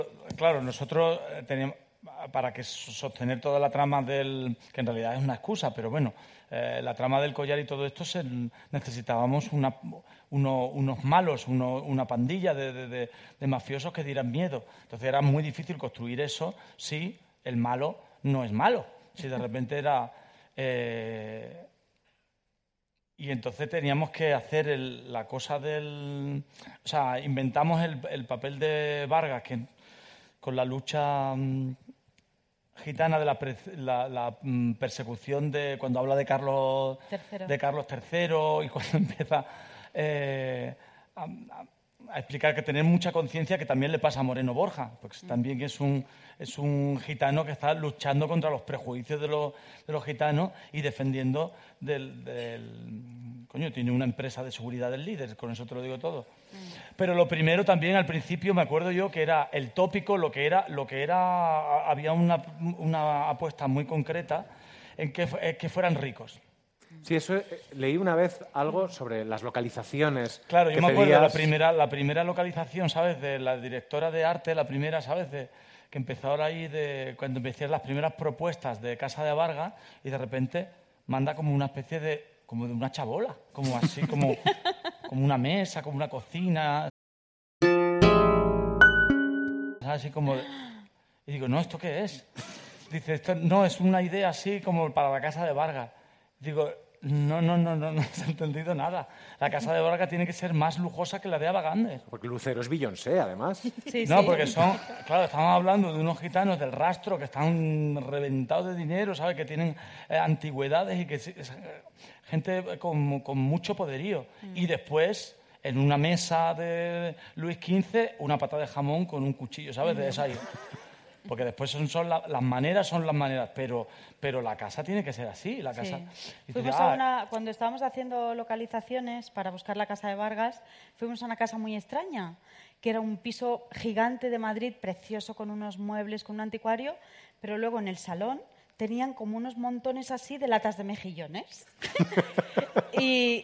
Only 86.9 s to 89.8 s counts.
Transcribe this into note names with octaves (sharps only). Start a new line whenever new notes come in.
F3 A5
A1 F3 G3 G#3 E5
F#6
C#4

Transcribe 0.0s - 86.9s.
claro, nosotros eh, teníamos para que so- sostener toda la trama del que en realidad es una excusa, pero bueno, eh, la trama del collar y todo esto se, necesitábamos una- uno- unos malos, uno- una pandilla de, de- mafiosos que dieran miedo. Entonces era muy difícil construir eso si el malo no es malo, si de repente era eh, y entonces teníamos que hacer el- la cosa del... O sea, inventamos el, el papel de Vargas, que con la lucha mm, gitana de la, la- la, mm, persecución de... Cuando habla de Carlos, Tercero. de Carlos III y cuando empieza eh, a, a- a explicar que tener mucha conciencia que también le pasa a Moreno Borja, porque también es un, es un gitano que está luchando contra los prejuicios de los, de los gitanos y defendiendo del, del- Coño, tiene una empresa de seguridad del líder, con eso te lo digo todo. Pero lo primero también al principio me acuerdo yo que era el tópico, lo que era, lo que era había una, una apuesta muy concreta en que, que fueran ricos. Sí, eso eh, leí una vez algo sobre las localizaciones. Claro, yo me acuerdo la pedías. primera, la primera localización, ¿sabes? De la directora de arte, la primera, ¿sabes? De, que empezó ahora ahí de cuando empecé las primeras propuestas de Casa de Vargas y de repente manda como una especie de como de una chabola, como así, como, como una mesa, como una cocina,